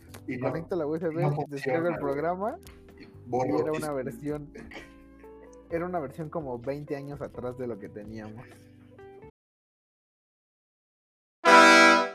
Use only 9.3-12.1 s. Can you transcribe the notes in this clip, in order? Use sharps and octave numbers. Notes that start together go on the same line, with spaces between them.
G3 B3 E4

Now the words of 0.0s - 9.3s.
Y conecto la USB, descargo el programa y era una versión era una versión como 20 años atrás de lo que teníamos.